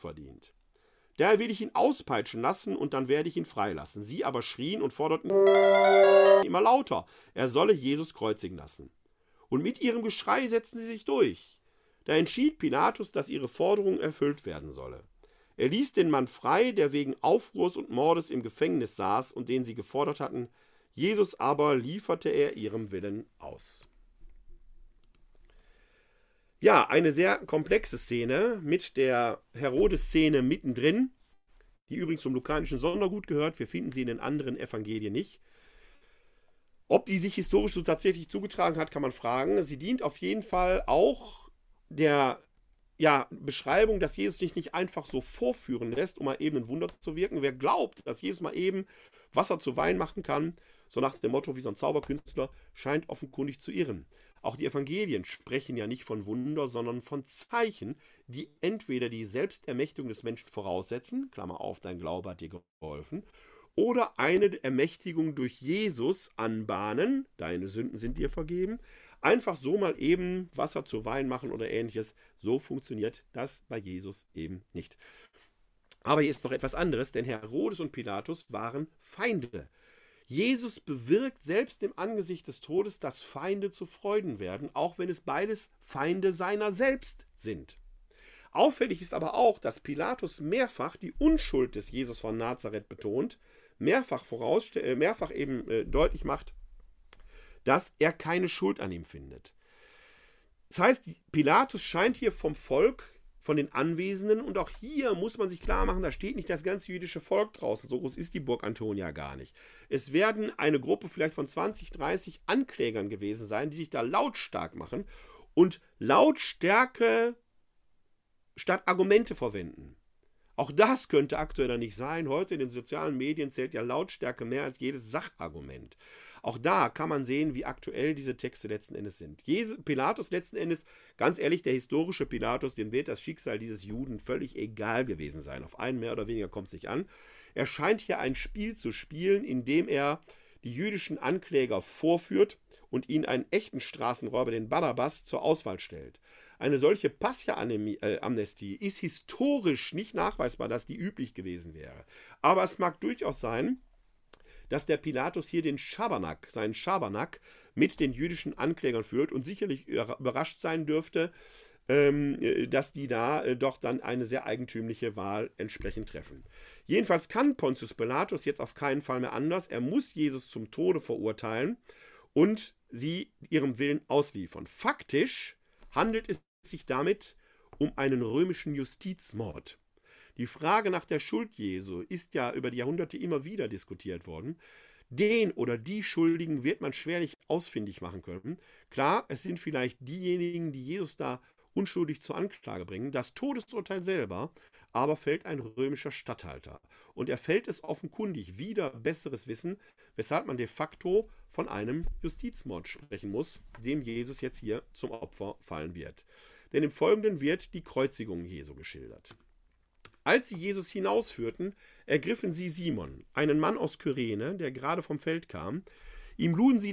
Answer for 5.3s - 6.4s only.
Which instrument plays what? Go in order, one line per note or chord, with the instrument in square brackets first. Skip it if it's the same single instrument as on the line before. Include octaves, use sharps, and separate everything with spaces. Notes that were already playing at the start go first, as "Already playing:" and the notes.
Already playing: [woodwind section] G3
[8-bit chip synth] E5
F5
E5
F5
F#5
F5
C#5
D#5